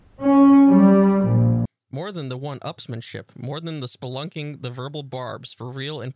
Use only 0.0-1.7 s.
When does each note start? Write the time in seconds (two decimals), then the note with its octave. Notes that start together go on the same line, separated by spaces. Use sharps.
0.21 C#4
0.68 G3
1.25 A#1